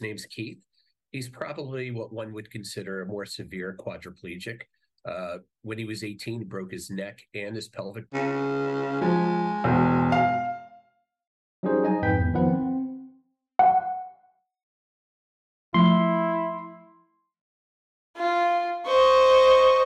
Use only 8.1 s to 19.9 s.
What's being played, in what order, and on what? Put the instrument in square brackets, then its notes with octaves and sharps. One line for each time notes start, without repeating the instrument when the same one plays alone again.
[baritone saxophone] C#3
[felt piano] F3 [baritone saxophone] G#3
[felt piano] E1
F5
[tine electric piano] F#3 G3 C#4 D#4 G#4 C5
D#4 D#5 G#5
F2 G#2 B4 G5 G6 B6
G#1 E2
D#3 F3 B3 B4 F#5
C4
[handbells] F#5
[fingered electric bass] F3 A3 [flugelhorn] E4 [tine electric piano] C6
[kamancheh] F4
[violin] C5 [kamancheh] D#5 C#6